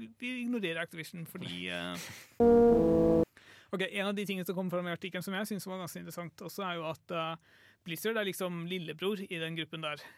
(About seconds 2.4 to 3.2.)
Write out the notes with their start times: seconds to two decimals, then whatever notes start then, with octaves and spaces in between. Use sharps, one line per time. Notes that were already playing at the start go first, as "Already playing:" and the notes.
Already playing: G2 A#3
2.64 F2 E3 A3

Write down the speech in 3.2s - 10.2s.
Ok, En av de tingene som kom fram i artikkelen som jeg synes var ganske interessant, også er jo at Blizzard er liksom lillebror i den gruppen der.